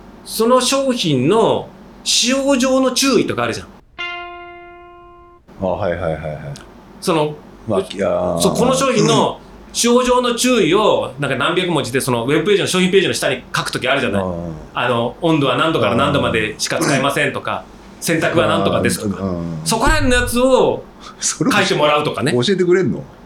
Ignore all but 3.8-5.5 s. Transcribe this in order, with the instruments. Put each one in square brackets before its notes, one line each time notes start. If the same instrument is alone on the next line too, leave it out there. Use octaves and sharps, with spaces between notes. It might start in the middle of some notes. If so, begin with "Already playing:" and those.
[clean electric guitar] F4 F5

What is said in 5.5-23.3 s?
あはいはいはいはい。そのまあそうこの商品の使用上の注意をなんか何百文字でそのウェブページの商品ページの下に書くときあるじゃない。うん。あの温度は何度から何度までしか使えませんとか洗濯は何とかですとか。うん。そこら辺のやつを書いてもらうとかね。教えてくれんの？